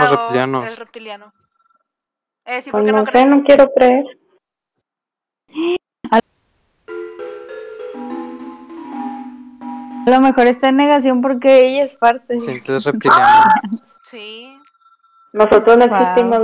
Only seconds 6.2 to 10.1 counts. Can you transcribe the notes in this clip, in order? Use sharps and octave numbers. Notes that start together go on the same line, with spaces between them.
F4 A4
G#4 B4
A4 C5
A4
G#4 B4
B3 D4
C4 E4
C4 E4
E4
D4
C4
B3 D4
C4
B3 D4
B3 D4